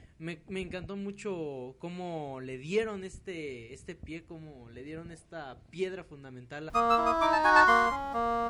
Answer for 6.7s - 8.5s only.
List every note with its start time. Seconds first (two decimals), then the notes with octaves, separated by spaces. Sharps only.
6.74 A#3 D#6
6.90 E6
6.98 E4
7.06 D#6
7.21 D#4 D6
7.33 A5
7.44 F#4 G#5
7.55 A5
7.68 A#3 C6
7.91 C#4
8.13 A#3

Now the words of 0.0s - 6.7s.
me encantó mucho cómo le dieron este, este pie, cómo le dieron esta piedra fundamental